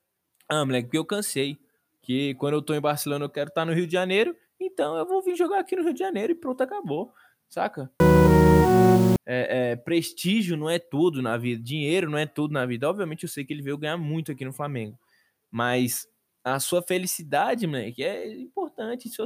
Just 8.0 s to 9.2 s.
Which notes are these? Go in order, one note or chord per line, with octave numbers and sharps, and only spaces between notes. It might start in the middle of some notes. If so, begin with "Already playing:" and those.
Already playing: D#2 D#3 F#3 B4
A#4
A#2 F#3 F#4